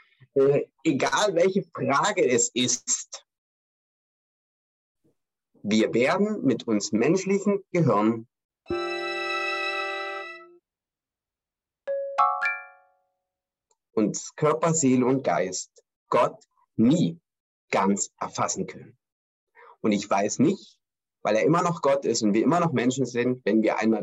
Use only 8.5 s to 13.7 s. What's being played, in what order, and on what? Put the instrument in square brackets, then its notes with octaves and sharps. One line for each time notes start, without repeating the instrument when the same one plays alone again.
[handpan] F4 [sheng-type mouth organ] G4 D5 [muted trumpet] E5 [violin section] E6
[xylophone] C#5
F5 F#5 G#5 C#6 D6 E6
F6 G#6 A6 D7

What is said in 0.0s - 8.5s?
Äh, egal welche Frage es ist, wir werden mit uns menschlichen Gehirn,